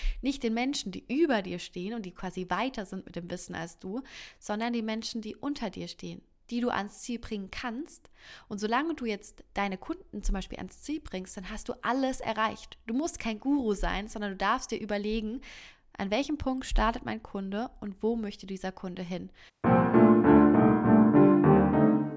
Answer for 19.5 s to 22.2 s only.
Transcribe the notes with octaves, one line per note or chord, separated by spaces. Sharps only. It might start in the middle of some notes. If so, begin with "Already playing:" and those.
C2 A#2 F3 C4
A#2 A3 D4 F4
D2 D3 A3 D4 F4
C2 A#2 A3 D#4
C2 A#2 A3 D4
D3 G3 D4 F4
D#2 D3 G3 C4
D3 A3 C4 D#4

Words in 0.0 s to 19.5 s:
nicht den Menschen, die über dir stehen und die quasi weiter sind mit dem Wissen als du, sondern die Menschen, die unter dir stehen, die du ans Ziel bringen kannst. Und solange du jetzt deine Kunden zum Beispiel ans Ziel bringst, dann hast du alles erreicht. Du musst kein Guru sein, sondern du darfst dir überlegen, an welchem Punkt startet mein Kunde und wo möchte dieser Kunde hin?